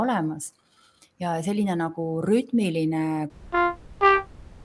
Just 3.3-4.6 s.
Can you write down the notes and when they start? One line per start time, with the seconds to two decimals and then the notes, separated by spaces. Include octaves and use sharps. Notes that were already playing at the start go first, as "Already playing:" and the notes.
3.53 F4
4.02 G4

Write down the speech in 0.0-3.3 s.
olemas ja selline nagu rütmiline